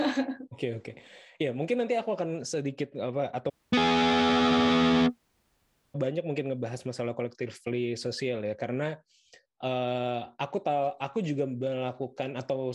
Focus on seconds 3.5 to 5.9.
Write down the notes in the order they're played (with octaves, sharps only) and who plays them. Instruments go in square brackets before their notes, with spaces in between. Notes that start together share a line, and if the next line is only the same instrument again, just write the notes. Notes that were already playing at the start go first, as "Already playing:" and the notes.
[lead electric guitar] B3 G#4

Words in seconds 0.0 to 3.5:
Oke oke. Okay, okay. Ya mungkin nanti aku akan sedikit apa atau